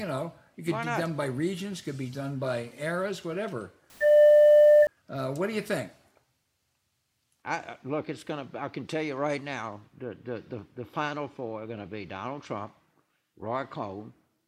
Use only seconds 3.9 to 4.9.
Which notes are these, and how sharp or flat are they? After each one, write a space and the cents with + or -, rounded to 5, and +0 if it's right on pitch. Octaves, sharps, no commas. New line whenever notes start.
D5 +25